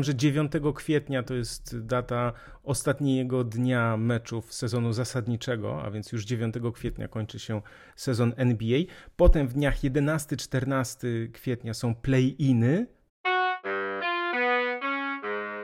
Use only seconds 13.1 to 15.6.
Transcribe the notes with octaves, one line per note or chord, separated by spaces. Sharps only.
F#4
G2
F4
B3
C#4
G#2